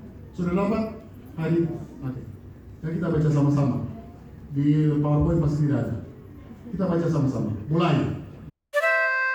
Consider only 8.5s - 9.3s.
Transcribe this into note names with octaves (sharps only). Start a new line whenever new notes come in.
D5
C5 E5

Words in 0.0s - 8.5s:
Sudah dapat hari. Okay. Ya kita baca sama-sama. Di PowerPoint pasti tidak ada. Kita baca sama-sama. Mulai.